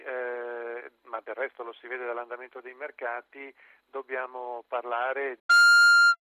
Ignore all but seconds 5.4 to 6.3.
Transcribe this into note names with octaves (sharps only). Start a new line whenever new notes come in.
F6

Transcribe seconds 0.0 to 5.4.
eh, ma del resto lo si vede dall'andamento dei mercati, dobbiamo parlare